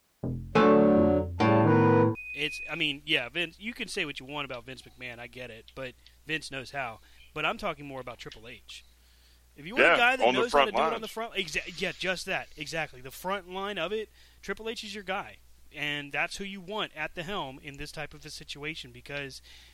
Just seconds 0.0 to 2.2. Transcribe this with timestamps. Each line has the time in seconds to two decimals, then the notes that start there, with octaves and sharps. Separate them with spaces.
0.23 F1
0.55 D3 F3 F#3 A3 A4 G#5
0.97 F2
1.40 A2 C#3 G3 A5
1.64 D#3 B3 A#4 B4